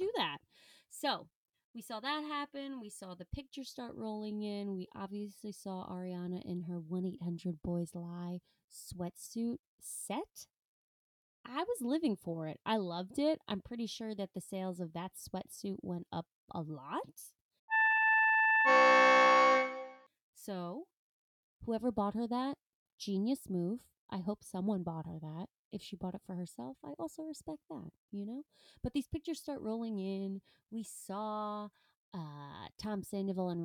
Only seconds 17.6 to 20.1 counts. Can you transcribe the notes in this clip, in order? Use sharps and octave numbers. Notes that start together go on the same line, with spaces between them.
A5
C4 C#6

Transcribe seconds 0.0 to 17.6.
do that. So we saw that happen. We saw the pictures start rolling in. We obviously saw Ariana in her 1 800 Boys Lie sweatsuit set. I was living for it. I loved it. I'm pretty sure that the sales of that sweatsuit went up a lot.